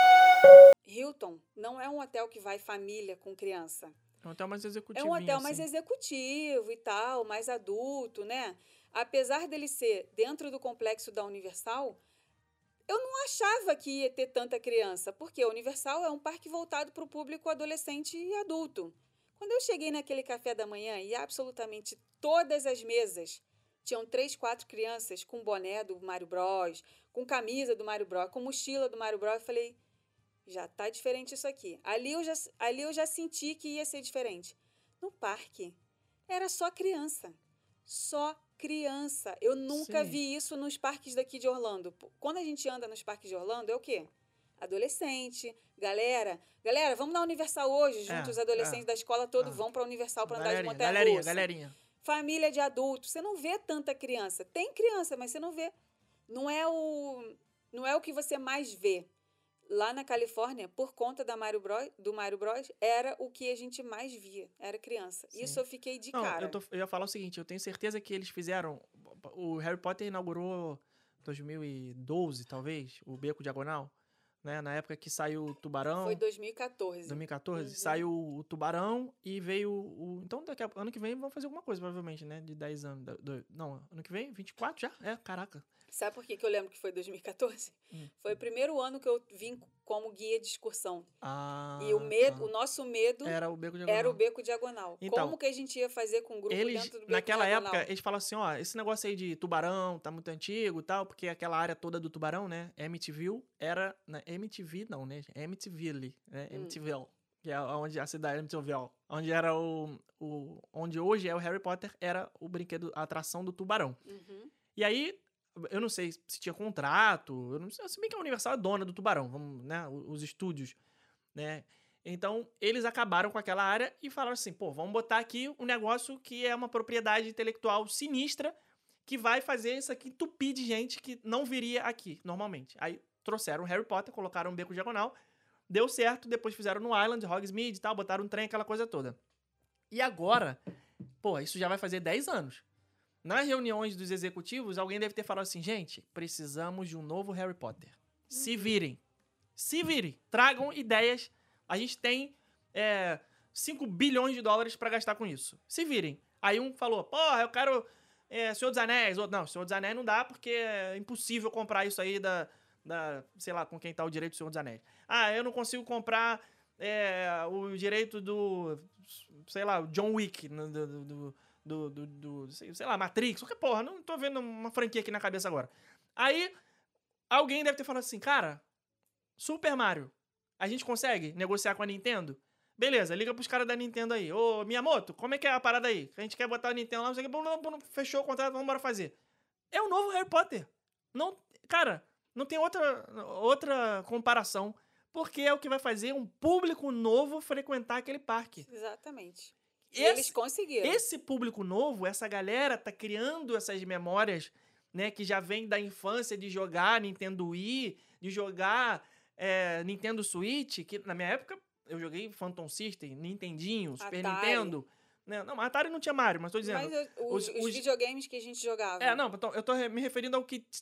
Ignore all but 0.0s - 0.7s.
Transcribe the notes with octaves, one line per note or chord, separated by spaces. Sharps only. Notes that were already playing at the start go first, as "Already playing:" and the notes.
Already playing: F#5
C#5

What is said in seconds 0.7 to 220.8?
Hilton não é um hotel que vai família com criança. É um hotel mais executivo. É um hotel mais executivo e tal, mais adulto, né? Apesar dele ser dentro do complexo da Universal, eu não achava que ia ter tanta criança, porque a Universal é um parque voltado para o público adolescente e adulto. Quando eu cheguei naquele café da manhã e absolutamente todas as mesas tinham três, quatro crianças com boné do Mario Bros, com camisa do Mario Bros, com mochila do Mario Bros, eu falei, já tá diferente isso aqui. Ali eu já, ali eu já senti que ia ser diferente. No parque, era só criança. Só criança. Eu nunca Sim. vi isso nos parques daqui de Orlando. Quando a gente anda nos parques de Orlando, é o quê? Adolescente, galera. Galera, vamos na Universal hoje, juntos, É, os adolescentes é. da escola todos Ah. vão para a Universal para andar de montanha galerinha, russa galerinha. família de adultos. Você não vê tanta criança. Tem criança, mas você não vê. Não é o, não é o que você mais vê. Lá na Califórnia, por conta da Mario Bros, do Mario Bros, era o que a gente mais via. Era criança. Sim. Isso eu fiquei de Não, cara. eu, tô- eu ia falar o seguinte, eu tenho certeza que eles fizeram... O Harry Potter inaugurou 2012, talvez, o Beco Diagonal, né? Na época que saiu o Tubarão. Foi 2014. 2014, Uhum. saiu o Tubarão e veio o. Então, daqui a, ano que vem vão fazer alguma coisa, provavelmente, né? De 10 anos. do- não, ano que vem? 24 já? É, caraca. Sabe por que, que eu lembro que foi 2014? Hum. Foi o primeiro ano que eu vim como guia de excursão. Ah, e o medo, tá. o nosso medo Era o Beco Diagonal. era o beco diagonal. Então, Como que a gente ia fazer com o grupo Eles, dentro do beco naquela diagonal? época, eles falam assim, ó, esse negócio aí de tubarão tá muito antigo e tal, porque aquela área toda do tubarão, né, Amityville, era, né, MTV não, né, Amityville, né, Hum. Amityville, que é onde a cidade Amityville, onde era o, o, onde hoje é o Harry Potter, era o brinquedo, a atração do tubarão. Uhum. E aí, eu não sei se tinha contrato, eu não sei, se bem que a Universal é dona do Tubarão, vamos, né, os estúdios, né? Então, eles acabaram com aquela área e falaram assim, pô, vamos botar aqui um negócio que é uma propriedade intelectual sinistra que vai fazer isso aqui entupir de gente que não viria aqui, normalmente. Aí, trouxeram Harry Potter, colocaram um beco diagonal, deu certo, depois fizeram no Island, Hogsmeade e tal, botaram um trem, aquela coisa toda. E agora, pô, isso já vai fazer 10 anos. Nas reuniões dos executivos, alguém deve ter falado assim: gente, precisamos de um novo Harry Potter. Se virem. Se virem. Tragam ideias. A gente tem é, 5 bilhões de dólares pra gastar com isso. Se virem. Aí um falou: porra, eu quero é, Senhor dos Anéis. Outro, não, Senhor dos Anéis não dá porque é impossível comprar isso aí da. da sei lá, com quem tá o direito do Senhor dos Anéis. Ah, eu não consigo comprar é, o direito do. Sei lá, o John Wick. do- do- do, do, do, do- sei, lá, Matrix, qualquer porra, não tô vendo uma franquia aqui na cabeça agora. Aí, alguém deve ter falado assim, cara, Super Mario, a gente consegue negociar com a Nintendo? Beleza, liga pros caras da Nintendo aí. Ô, Miyamoto, como é que é a parada aí? A gente quer botar a Nintendo lá, não sei o que, fechou o contrato, vamos embora fazer. É o novo Harry Potter. Não, cara, não tem outra, outra comparação, porque é o que vai fazer um público novo frequentar aquele parque. Exatamente. E Esse- eles conseguiram. esse público novo, essa galera tá criando essas memórias, né, que já vem da infância de jogar Nintendo Wii, de jogar é, Nintendo Switch, que na minha época eu joguei Phantom System, Nintendinho, Super Atari. Nintendo. Né? Não, Atari não tinha Mario, mas tô dizendo. Mas eu- os, os- os videogames que a gente jogava. É, não, então, eu tô me referindo ao que